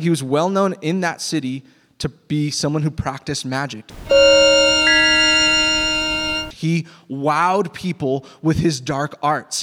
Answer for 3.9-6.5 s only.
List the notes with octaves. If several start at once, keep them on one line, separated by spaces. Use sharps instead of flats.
D#4 C#5 F6
G#6 B6